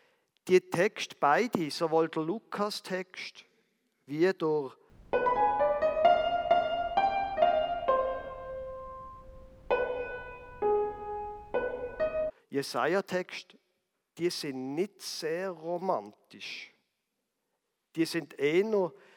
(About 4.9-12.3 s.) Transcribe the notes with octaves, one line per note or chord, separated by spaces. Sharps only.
B4
B5
G#5
D5
D#5
F5
F5
G5
D#5
F5
C5
B4
G#4
B4
D#5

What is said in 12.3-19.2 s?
Jesaja-Text, die sind nicht sehr romantisch. Die sind eher